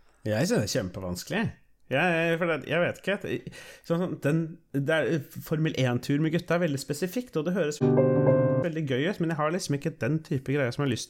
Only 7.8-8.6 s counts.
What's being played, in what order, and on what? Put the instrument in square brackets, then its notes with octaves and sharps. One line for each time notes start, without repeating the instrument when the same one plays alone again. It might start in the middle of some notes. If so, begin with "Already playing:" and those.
Already playing: [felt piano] B2 D3 [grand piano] G4
[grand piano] C5
[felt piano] D3
[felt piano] C3 [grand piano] C5